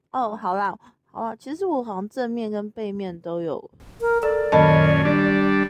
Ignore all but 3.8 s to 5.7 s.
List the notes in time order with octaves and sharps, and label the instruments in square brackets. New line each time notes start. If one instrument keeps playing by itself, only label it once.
[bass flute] A#4
[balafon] A4 [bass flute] D5
[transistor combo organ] F#2 A#2 C#4 [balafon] D#3 D#5 A5
[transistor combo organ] G3 D4